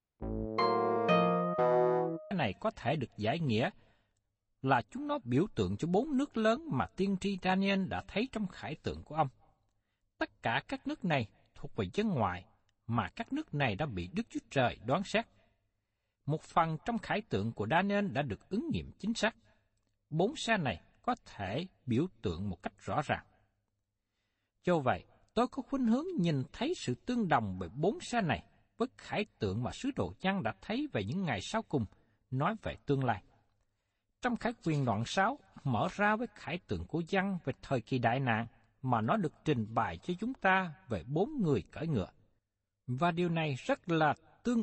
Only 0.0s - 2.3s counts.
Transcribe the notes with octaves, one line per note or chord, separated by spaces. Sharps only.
A1 A2
F#3 A#3 C6
F3 D#5
B2 E3 F#4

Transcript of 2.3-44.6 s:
này có thể được giải nghĩa là chúng nó biểu tượng cho bốn nước lớn mà tiên tri Daniel đã thấy trong khải tượng của ông. Tất cả các nước này thuộc về dân ngoại, mà các nước này đã bị Đức Chúa Trời đoán xét. Một phần trong khải tượng của Daniel đã được ứng nghiệm chính xác. Bốn xe này có thể biểu tượng một cách rõ ràng. Do vậy, tôi có khuynh hướng nhìn thấy sự tương đồng về bốn xe này với khải tượng mà sứ đồ Giăng đã thấy về những ngày sau cùng, nói về tương lai. Trong khải quyền đoạn 6, mở ra với khải tượng của Giăng về thời kỳ đại nạn, mà nó được trình bày cho chúng ta về bốn người cởi ngựa. Và điều này rất là tương